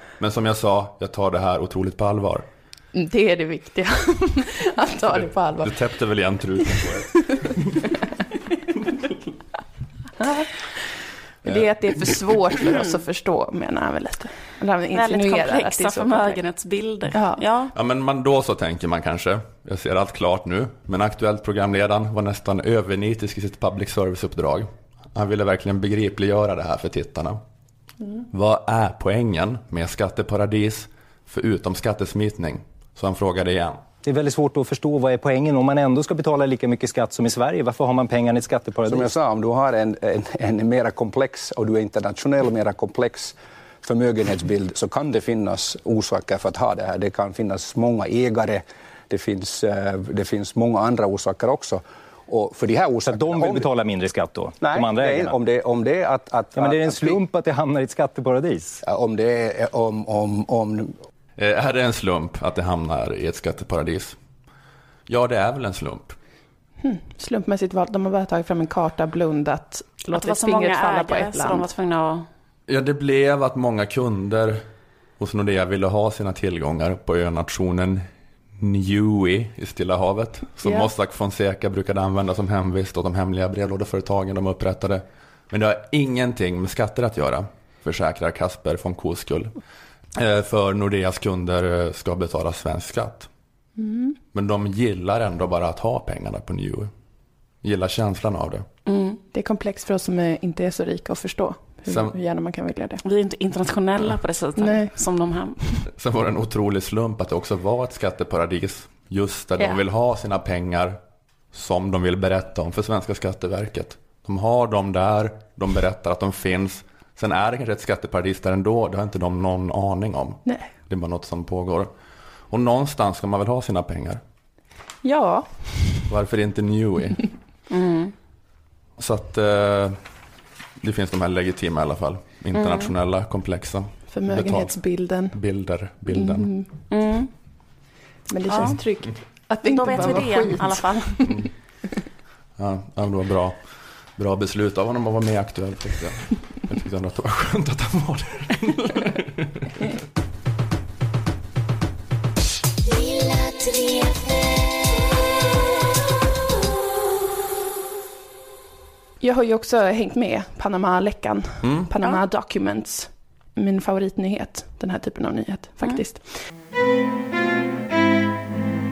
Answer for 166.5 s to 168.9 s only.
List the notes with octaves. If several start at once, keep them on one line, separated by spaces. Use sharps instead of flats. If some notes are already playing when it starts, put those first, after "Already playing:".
Already playing: E3
B2 A3 C4 B4
B2 A3 C4 F4
G#2 G#3 C4 E4
G#2 E3 A3 C4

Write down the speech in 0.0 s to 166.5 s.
Men som jag sa, jag tar det här otroligt på allvar. Det är det viktiga. att ta det på Du allvar. täppte väl igen truten på det? Det är att det är för svårt för oss att förstå, menar han väl lite. Eller han Väldigt insinuerar att det är komplexa förmögenhetsbilder. Ja. Ja. Ja, men man, då så tänker man kanske. Jag ser allt klart nu. Men Aktuellt programledaren var nästan övernitisk i sitt public service-uppdrag. Han ville verkligen begripliggöra det här för tittarna. Vad är poängen med skatteparadis förutom skattesmitning? Så han frågade igen. Det är väldigt svårt att förstå vad är poängen om man ändå ska betala lika mycket skatt som i Sverige. Varför har man pengarna i ett skatteparadis? Som jag sa, om du har en, en, en mera komplex och du är internationell, mera komplex förmögenhetsbild så kan det finnas orsaker för att ha det här. Det kan finnas många ägare, det finns, eh, det finns många andra orsaker också. Och för de här Så orsakerna, att de vill betala mindre skatt då? Nej, de andra ägarna? om, det, om det är att... att Ja, men det är en slump att det hamnar i ett skatteparadis. Om det är om, om, om, är det en slump att det hamnar i ett skatteparadis? Ja, det är väl en slump. Slumpmässigt valt. De har bara tagit fram en karta, blundat, Att det var låtit så många fingret falla på ägare ett så de var land. tvungna att... Ja, det blev att många kunder hos Nordea ville ha sina tillgångar på önationen Niue i Stilla havet. Som Ja. Mossack Fonseca brukade använda som hemvist åt de hemliga brevlådeföretagen de upprättade. Men det har ingenting med skatter att göra, försäkrar Kasper von Koskull. Eh, För Nordeas kunder eh, ska betala svensk skatt. Men de gillar ändå bara att ha pengarna på Niue. Gillar känslan av det. Det är komplext för oss som är, inte är så rika att förstå. Hur, Sen- hur gärna man kan vilja det. Vi är inte internationella på det sättet Nej. som de här. Sen var det en otrolig slump att det också var ett skatteparadis. Just där Ja. de vill ha sina pengar som de vill berätta om för Svenska Skatteverket. De har dem där, de berättar att de finns. Sen är det kanske ett skatteparadis där ändå, det har inte de någon aning om. Nej. Det är bara något som pågår. Och någonstans ska man väl ha sina pengar. Ja, Varför inte Newy? Så att eh, det finns de här legitima i alla fall. Internationella, komplexa förmögenhetsbilden. bilder, bilden. Mm. Men det Ja. känns tryggt. Att det inte Då vet vi det skit. i alla fall. Ja, ja, det var bra. Bra beslut av honom att vara med i Aktuellt tyckte jag. Jag tyckte ändå att det var skönt att han var där. Jag har ju också hängt med Panama-läckan, Mm. Panama Documents. Min favoritnyhet, den här typen av nyhet faktiskt.